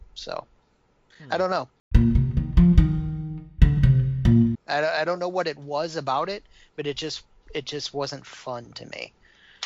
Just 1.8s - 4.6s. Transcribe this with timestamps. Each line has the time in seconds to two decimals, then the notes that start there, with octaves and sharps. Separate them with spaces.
1.95 A#2
2.15 C3
2.37 D#3
2.57 F3
2.78 D#3
3.62 D3
3.83 C3
4.25 A#2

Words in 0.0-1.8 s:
So Hmm. I don't know.